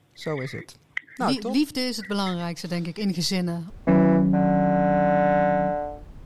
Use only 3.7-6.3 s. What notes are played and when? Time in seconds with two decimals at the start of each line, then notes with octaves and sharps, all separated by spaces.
3.87 D#3 E3 F#3 C#4
4.34 D3